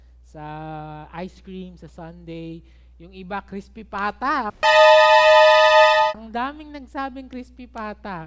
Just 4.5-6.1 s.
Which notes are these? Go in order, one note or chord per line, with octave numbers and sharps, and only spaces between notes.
D#5 A5 B5